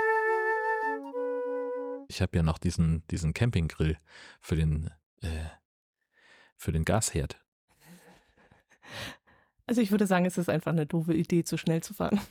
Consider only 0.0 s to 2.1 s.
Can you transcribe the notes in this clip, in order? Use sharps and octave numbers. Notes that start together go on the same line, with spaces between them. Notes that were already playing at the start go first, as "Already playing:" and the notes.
Already playing: A4 A5
F#4
B4
C#4
A#5
C#4 B4 B5
C#4
C#4